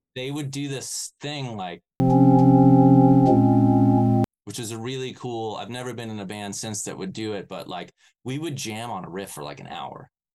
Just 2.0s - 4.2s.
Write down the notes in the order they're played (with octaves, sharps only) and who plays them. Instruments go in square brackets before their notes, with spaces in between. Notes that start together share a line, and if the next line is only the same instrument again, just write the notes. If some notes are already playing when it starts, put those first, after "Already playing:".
Already playing: [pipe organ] C3 F3 C4
C#4
C#4
A#2 G#3 C4